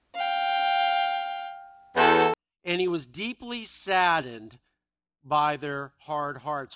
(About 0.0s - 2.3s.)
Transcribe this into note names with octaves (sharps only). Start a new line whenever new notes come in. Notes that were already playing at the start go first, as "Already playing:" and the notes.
F5 G5
E2 F#4 A4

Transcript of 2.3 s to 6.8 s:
and he was deeply saddened by their hard hearts.